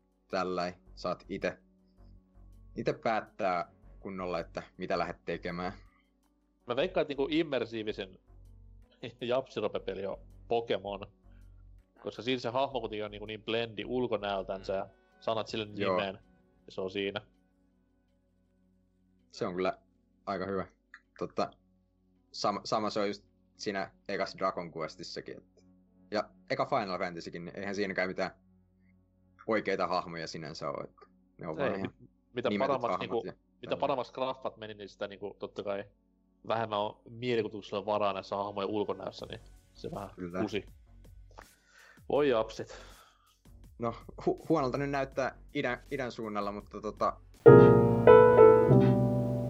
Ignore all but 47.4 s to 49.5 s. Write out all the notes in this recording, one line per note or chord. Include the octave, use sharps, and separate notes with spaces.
C2 A#2 F3 G#4 A#4
A4 B4
A4 B4
C2 B2 G3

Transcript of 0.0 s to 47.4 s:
tällä saat itse itse päättää kunnolla, että mitä lähdet tekemään. Mä veikkaan, että niinku immersiivisen japsirope-peli on Pokemon, koska siinä se hahmo kuitenkin on niin, niin blendi ulkonäöltänsä ja sanat sille nimeen, ja se on siinä. Se on kyllä aika hyvä. Totta, sama, sama se on just siinä ekas Dragon Questissakin. Että. Ja eka Final Fantasykin, niin eihän siinäkään mitään oikeita hahmoja sinänsä ole. Että ne on Ei, vaan mitä paremmat, niinku, ja, mitä graffat meni, niin sitä niinku, totta kai vähemmän on mielikuvituksella varaa näissä hahmojen ulkonäössä, niin se vähän Kyllä. kusi. Voi japsit. No, hu- huonolta nyt näyttää idän, idän suunnalla, mutta tota,